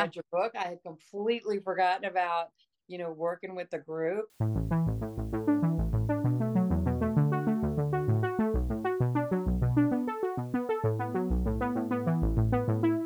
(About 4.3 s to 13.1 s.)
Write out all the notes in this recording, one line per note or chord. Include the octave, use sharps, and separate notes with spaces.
A2
A1
E3
A1
A2
A1
A2
D4
E3
A1
A2
D4
B2
A3
F#3
E2
B2
A3
D3
F#4
A3
D2
D3
F#4
A2
F#4
A3
B1
A2
F#4
B2
D4
F#3
B1
B2
D4
B3
A4
F#4
B2
B3
A4
A2
B3
F#3
B1
A2
B3
A2
B3
E3
A1
A2
B3
A2
E4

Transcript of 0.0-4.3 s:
i read your book i had completely forgotten about you know working with the group